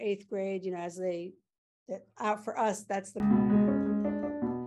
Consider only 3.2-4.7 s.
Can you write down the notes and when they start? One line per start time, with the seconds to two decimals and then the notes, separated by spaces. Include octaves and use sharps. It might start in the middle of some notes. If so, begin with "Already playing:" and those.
Already playing: C#2
3.31 B2
3.50 G#3
3.68 C#4
3.86 G#3
4.05 D4
4.23 D4
4.42 B2